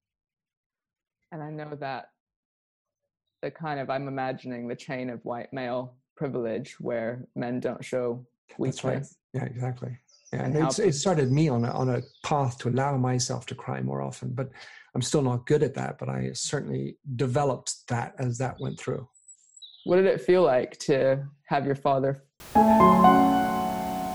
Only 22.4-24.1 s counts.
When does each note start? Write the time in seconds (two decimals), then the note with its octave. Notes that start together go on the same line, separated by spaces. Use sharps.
22.55 A3 G#5
22.68 A5
22.80 F#3 C6
22.92 C6
23.04 C#4 F#5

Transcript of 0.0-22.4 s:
And I know that the kind of, I'm imagining the chain of white male privilege where men don't show weakness. That's right. Yeah, exactly. Yeah, and it, it started me on a, on a path to allow myself to cry more often, but I'm still not good at that. But I certainly developed that as that went through. What did it feel like to have your father